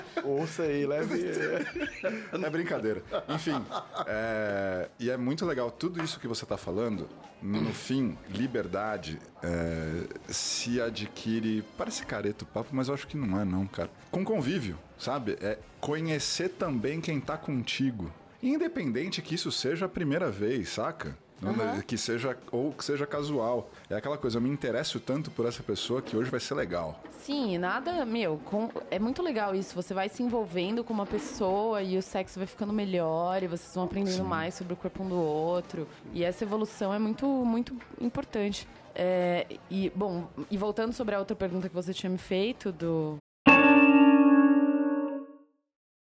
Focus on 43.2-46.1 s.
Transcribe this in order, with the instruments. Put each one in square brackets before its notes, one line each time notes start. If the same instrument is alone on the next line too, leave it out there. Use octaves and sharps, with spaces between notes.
[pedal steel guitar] C#4 D4 A#4 C#5 A5